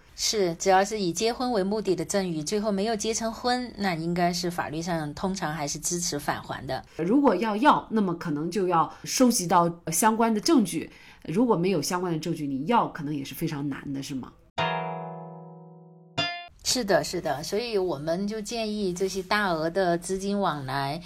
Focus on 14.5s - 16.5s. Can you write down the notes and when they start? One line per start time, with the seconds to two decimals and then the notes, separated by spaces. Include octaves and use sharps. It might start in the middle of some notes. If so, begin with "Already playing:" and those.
14.58 E3 F#3 F4 G#4 A#4
16.18 F4 F5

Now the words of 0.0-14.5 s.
是，只要是以结婚为目的的赠与，最后没有结成婚，那应该是法律上通常还是支持返还的。如果要要，那么可能就要收集到相关的证证据。如果没有相关的证据，你要可能也是非常难的，是吗？